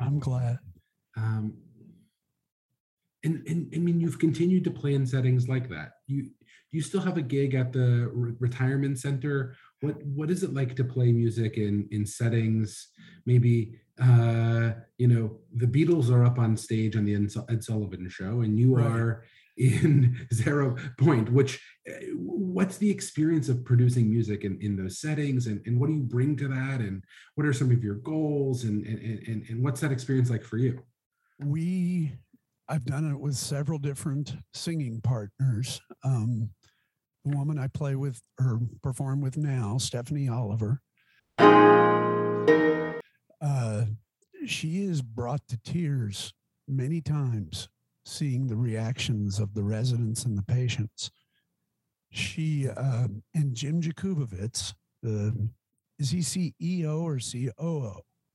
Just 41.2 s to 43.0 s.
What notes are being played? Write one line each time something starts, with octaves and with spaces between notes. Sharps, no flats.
A#2 F3 G#3 C4 D#4 G#4
E2 D#4 A#4